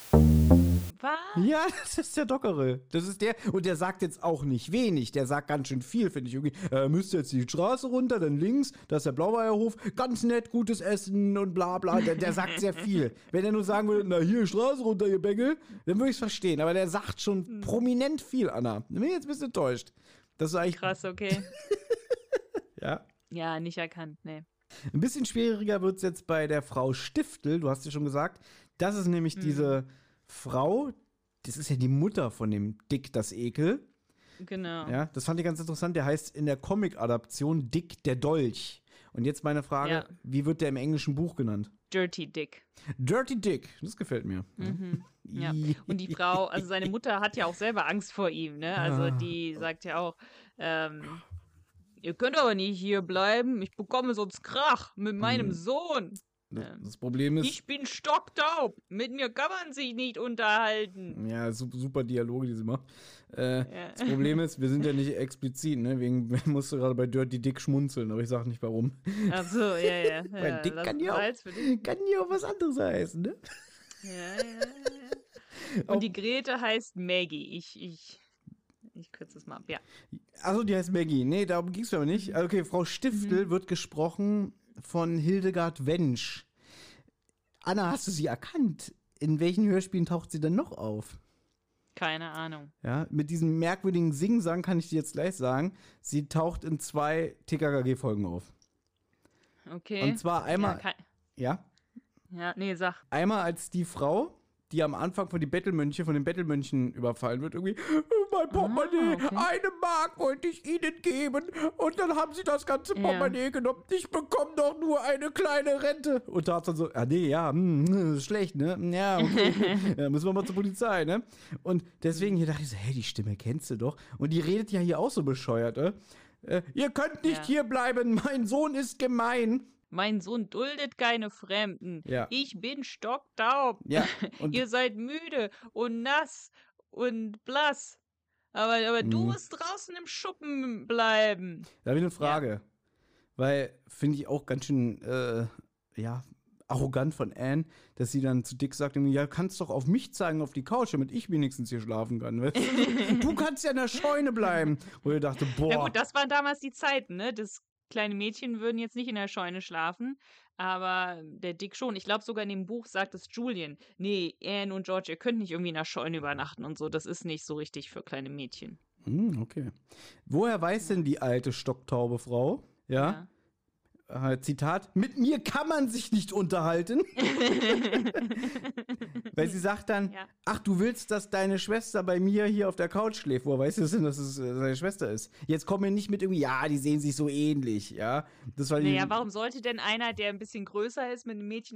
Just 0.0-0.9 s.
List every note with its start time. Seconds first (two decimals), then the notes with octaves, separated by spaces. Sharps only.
0.13 D#2
0.51 F2